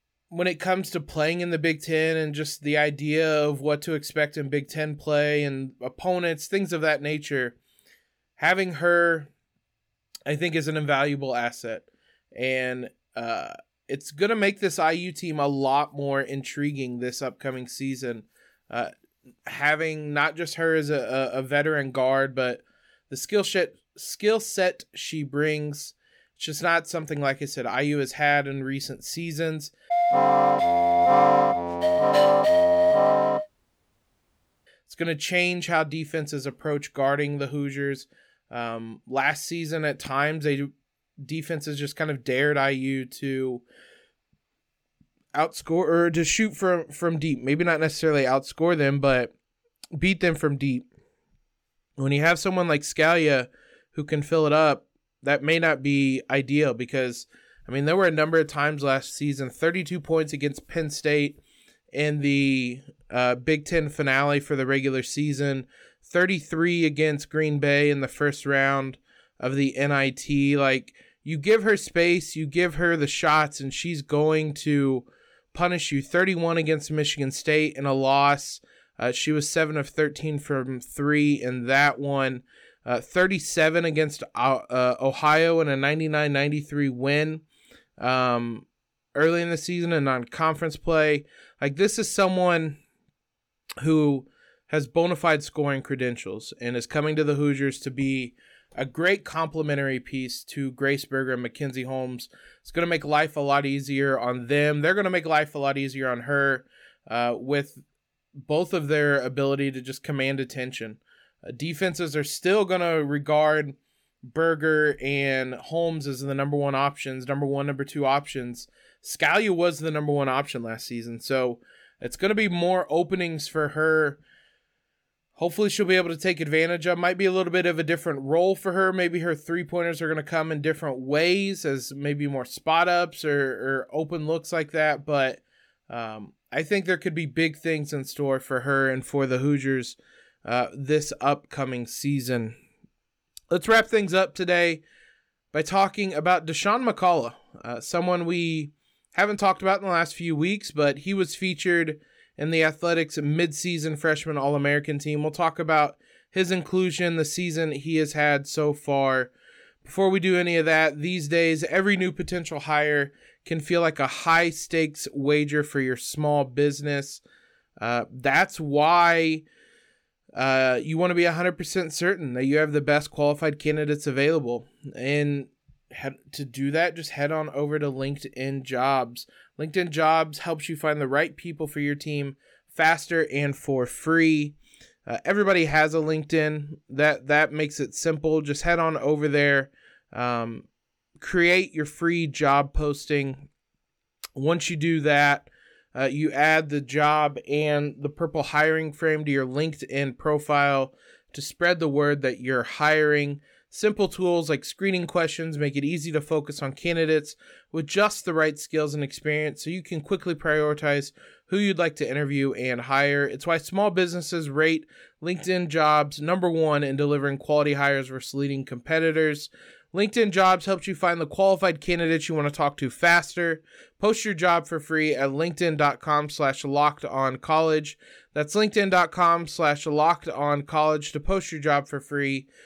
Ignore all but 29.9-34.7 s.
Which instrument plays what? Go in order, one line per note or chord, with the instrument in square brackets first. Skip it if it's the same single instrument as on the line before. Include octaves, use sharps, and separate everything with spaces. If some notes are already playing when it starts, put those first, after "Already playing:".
Already playing: [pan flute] F5
[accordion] D3 G3 C4
[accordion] F2 [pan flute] F5
[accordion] D3 G3 C4
F2
[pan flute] D#5
[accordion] D3 G3 C4
[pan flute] D5
[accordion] F2 [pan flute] D#5
[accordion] D3 G3 C4